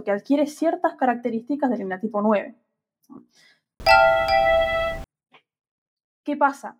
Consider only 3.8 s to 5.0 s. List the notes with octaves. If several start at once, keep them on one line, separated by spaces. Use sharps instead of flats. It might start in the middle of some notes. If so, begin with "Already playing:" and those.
E5 G5 A5 F6
G5